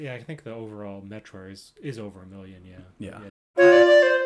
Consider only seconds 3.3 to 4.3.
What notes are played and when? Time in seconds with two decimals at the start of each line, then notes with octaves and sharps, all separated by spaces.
3.57 F4 C#5
3.72 D5
3.87 D5
4.03 C5